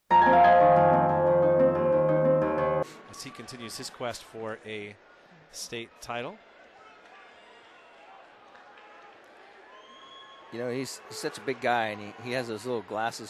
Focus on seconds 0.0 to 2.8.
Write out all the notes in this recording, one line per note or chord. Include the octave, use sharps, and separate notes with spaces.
F2 A#5
C4 G#5
F5
F2 D#5 G#5
D#3
F2
C4
F2
D#3
D#4
C4
D#2
D#3
D#4
C4
D#2
D#3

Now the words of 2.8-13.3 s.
as he continues his quest for a state title. You know, he's, he's such a big guy, and he, he has those little glasses